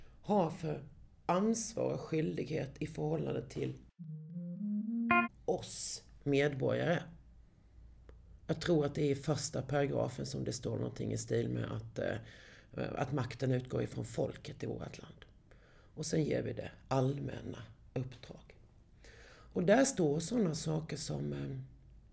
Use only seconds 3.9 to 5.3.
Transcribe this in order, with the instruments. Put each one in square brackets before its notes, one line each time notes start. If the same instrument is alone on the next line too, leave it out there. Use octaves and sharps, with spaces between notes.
[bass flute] F3
D#3
F3
G#3
A#3
[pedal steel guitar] F4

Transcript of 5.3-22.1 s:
oss medborgare. Jag tror att det är i första paragrafen som det står någonting i stil med att, eh, att makten utgår ifrån folket i vårt land. Och sen ger vi det allmänna uppdrag. Och där står sådana saker som eh,